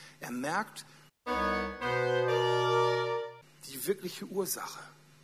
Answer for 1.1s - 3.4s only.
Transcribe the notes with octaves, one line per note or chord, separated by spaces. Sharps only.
C2 B3 D#4 C#5
B2 B3 C5
A#4 D5